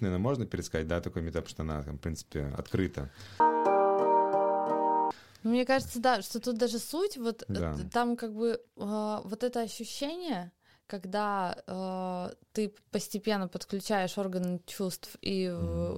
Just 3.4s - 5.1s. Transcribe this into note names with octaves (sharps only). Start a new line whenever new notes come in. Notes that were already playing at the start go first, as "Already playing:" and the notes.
Already playing: A#3 D#4 G#4
G3 G4
A#3 D#4
G3
A#3 D#4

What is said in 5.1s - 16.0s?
Ну, мне кажется, да, что тут даже суть, вот да. там как бы э, вот это ощущение, когда э, ты постепенно подключаешь органы чувств, и mm-hmm.